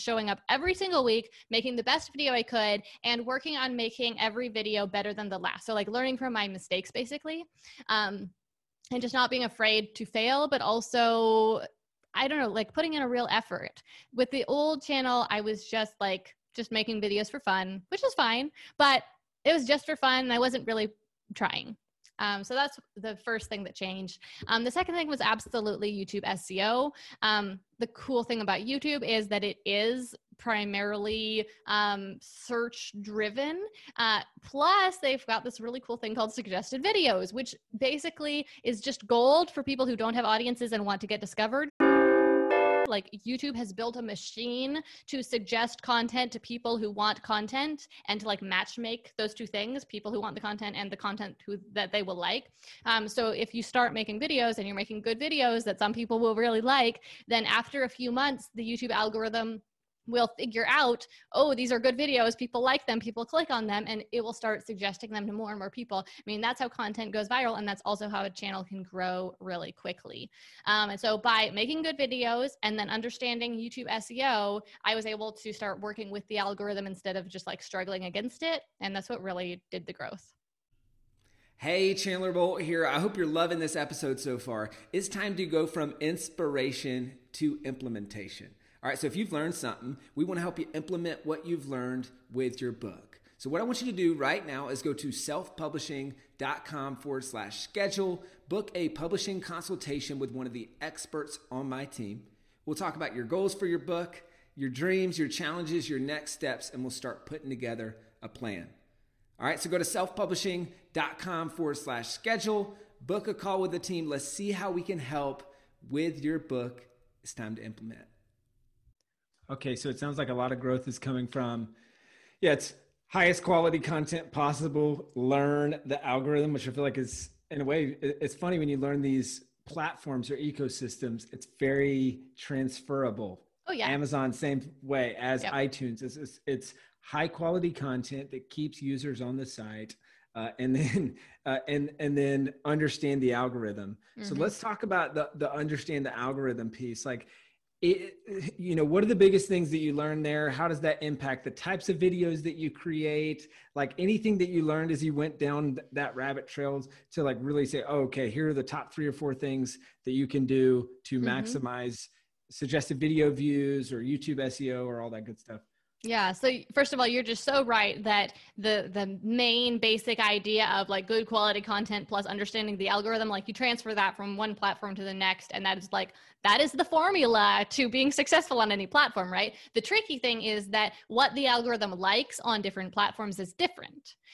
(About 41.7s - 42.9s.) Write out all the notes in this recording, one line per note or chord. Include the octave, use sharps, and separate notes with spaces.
C#4 E4 G4 C5
G4 B4 D5 F5 A5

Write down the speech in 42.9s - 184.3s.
Like YouTube has built a machine to suggest content to people who want content and to like match make those two things people who want the content and the content who, that they will like. Um, so if you start making videos and you're making good videos that some people will really like, then after a few months, the YouTube algorithm will figure out, oh, these are good videos. People like them. People click on them, and it will start suggesting them to more and more people. I mean, that's how content goes viral, and that's also how a channel can grow really quickly. Um, and so, by making good videos and then understanding YouTube SEO, I was able to start working with the algorithm instead of just like struggling against it. And that's what really did the growth. Hey, Chandler Bolt here. I hope you're loving this episode so far. It's time to go from inspiration to implementation. All right, so if you've learned something, we want to help you implement what you've learned with your book. So, what I want you to do right now is go to selfpublishing.com forward slash schedule, book a publishing consultation with one of the experts on my team. We'll talk about your goals for your book, your dreams, your challenges, your next steps, and we'll start putting together a plan. All right, so go to selfpublishing.com forward slash schedule, book a call with the team. Let's see how we can help with your book. It's time to implement. Okay, so it sounds like a lot of growth is coming from, yeah, it's highest quality content possible. Learn the algorithm, which I feel like is, in a way, it's funny when you learn these platforms or ecosystems, it's very transferable. Oh, yeah. Amazon, same way as yep. iTunes. It's, it's, it's, high quality content that keeps users on the site. Uh, and then uh, and and then understand the algorithm. Mm-hmm. So let's talk about the the understand the algorithm piece. Like it, you know what are the biggest things that you learned there? How does that impact the types of videos that you create? Like anything that you learned as you went down that rabbit trails to like really say oh, okay here are the top three or four things that you can do to mm-hmm. maximize suggested video views or youtube seo or all that good stuff yeah. So first of all, you're just so right that the the main basic idea of like good quality content plus understanding the algorithm, like you transfer that from one platform to the next, and that is like that is the formula to being successful on any platform, right? The tricky thing is that what the algorithm likes on different platforms is different.